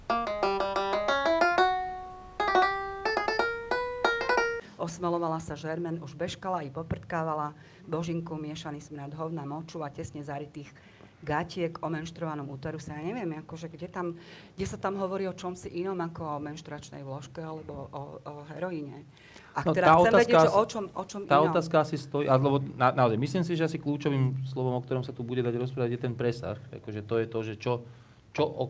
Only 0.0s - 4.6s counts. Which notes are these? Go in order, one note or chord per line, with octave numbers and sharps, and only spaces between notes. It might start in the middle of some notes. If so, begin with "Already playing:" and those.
A#3
G#3
G3
G3
G3
G#3
C#4
E4
F4
F#4
G#4
G4
F#4
G4
A4
G#4
A4
A#4
B4
A#4
C5
B4
A#4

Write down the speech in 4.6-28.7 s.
Osmelovala sa žermen, už bežkala i poprtkávala božinku, miešaný smrad hovna, moču a tesne zarytých gatiek o menštruovanom úteru sa ja neviem, akože kde, tam, kde sa tam hovorí o čom si inom ako o menštruačnej vložke alebo o, o heroíne. A no, teda chcem otázka, vedieť, že o čom, o čom Tá inom. otázka asi stojí, alebo na, naozaj, myslím si, že asi kľúčovým slovom, o ktorom sa tu bude dať rozprávať, je ten presah. Akože to je to, že čo, čo,